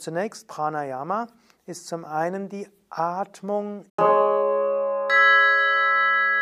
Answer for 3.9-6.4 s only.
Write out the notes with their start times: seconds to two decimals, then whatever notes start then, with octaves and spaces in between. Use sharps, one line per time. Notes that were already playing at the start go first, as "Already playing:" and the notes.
3.98 G#3 C#5
5.10 E6 G#6 B6